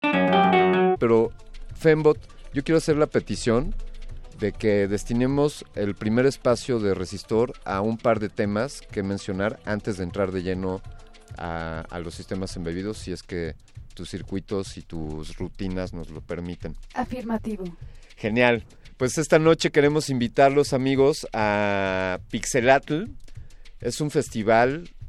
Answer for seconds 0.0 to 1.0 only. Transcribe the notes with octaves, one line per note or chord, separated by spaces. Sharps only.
D4
F#2 C#4
F#2
G4
F#2
F#4
F#2
F#3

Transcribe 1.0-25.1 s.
pero Fembot, yo quiero hacer la petición de que destinemos el primer espacio de resistor a un par de temas que mencionar antes de entrar de lleno a, a los sistemas embebidos, si es que tus circuitos y tus rutinas nos lo permiten. Afirmativo. Genial. Pues esta noche queremos invitarlos amigos a Pixelatl. Es un festival,